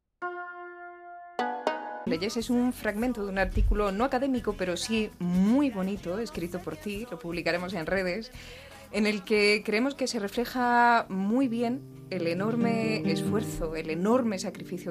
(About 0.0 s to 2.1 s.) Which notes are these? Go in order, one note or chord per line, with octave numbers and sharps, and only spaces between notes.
F4
B3 D4 G#5
D#4 B4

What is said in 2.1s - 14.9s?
leyeses un fragmento de un artículo no académico, pero sí muy bonito, escrito por ti, lo publicaremos en redes, en el que creemos que se refleja muy bien el enorme esfuerzo, el enorme sacrificio